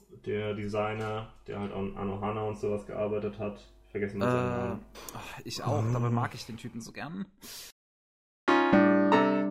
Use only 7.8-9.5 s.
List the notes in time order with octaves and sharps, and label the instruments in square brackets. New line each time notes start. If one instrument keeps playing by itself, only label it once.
[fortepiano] C#4 D#4 F4
[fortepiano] A2 [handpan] G3 D4 D5
[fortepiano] C3 A4 A#5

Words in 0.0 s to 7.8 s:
der Designer, der halt an Anohana und sowas gearbeitet hat? Ich vergesse mal seinen Äh, Namen. ich auch, dabei mag ich den Typen so gern.